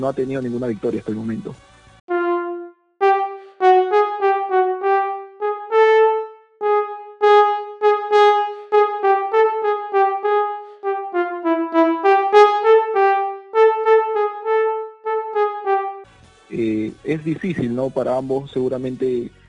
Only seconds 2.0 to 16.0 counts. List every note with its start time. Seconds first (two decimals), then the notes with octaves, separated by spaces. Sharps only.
2.10 F4
3.01 G4
3.62 F#4
3.92 G#4
4.21 G4
4.51 F#4
4.82 G4
5.41 G#4
5.72 A4
6.62 G#4
7.22 G#4
7.83 G#4
8.12 G#4
8.73 G#4
9.03 G4
9.32 A4
9.63 G#4
9.93 G4
10.24 G#4
10.84 G4
11.13 F4
11.44 E4
11.73 E4
12.04 G4
12.33 G#4
12.64 A4
12.95 G4
13.55 A4
13.85 A4
14.15 G#4
14.45 A4
15.06 A4
15.35 G#4
15.66 G4